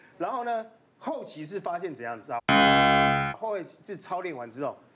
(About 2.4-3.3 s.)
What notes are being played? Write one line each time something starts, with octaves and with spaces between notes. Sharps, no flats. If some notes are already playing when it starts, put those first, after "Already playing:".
C#2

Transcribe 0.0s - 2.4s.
然后呢，后期是发现怎样子啊？